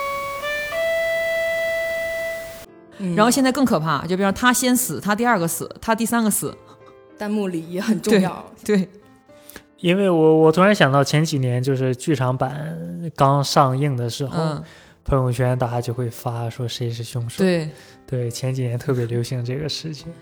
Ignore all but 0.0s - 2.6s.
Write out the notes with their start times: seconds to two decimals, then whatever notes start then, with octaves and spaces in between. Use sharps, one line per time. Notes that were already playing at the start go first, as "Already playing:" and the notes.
Already playing: C#5
0.42 D5
0.75 E5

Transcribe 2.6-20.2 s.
然后现在更可怕，就比方他先死，他第二个死，他第三个死，弹幕礼仪很重要，对。因为我我突然想到前几年就是剧场版刚上映的时候，朋友圈大家就会发说谁是凶手。对对，前几年特别流行这个事情。